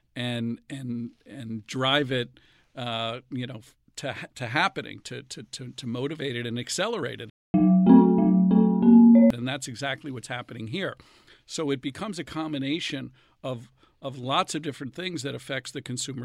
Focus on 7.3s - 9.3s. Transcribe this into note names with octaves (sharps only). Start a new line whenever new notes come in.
F#3
A3 C4
F#3
A3 C4
A#3
C#5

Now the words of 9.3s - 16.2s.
And that's exactly what's happening here. So it becomes a combination of of lots of different things that affects the consumer